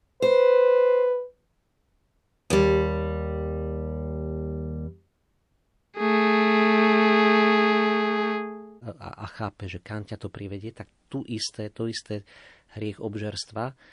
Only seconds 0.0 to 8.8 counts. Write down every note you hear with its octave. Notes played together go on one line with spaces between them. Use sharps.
B4 C5
D#2 G3
A3 G#4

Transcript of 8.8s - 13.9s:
a, a chápe, že kam ťa to privedie, tak tu isté, to isté hriech obžerstva